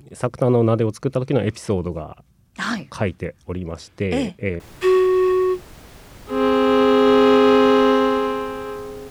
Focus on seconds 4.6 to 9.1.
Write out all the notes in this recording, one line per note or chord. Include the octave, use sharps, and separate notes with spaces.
F#4
C4 G#4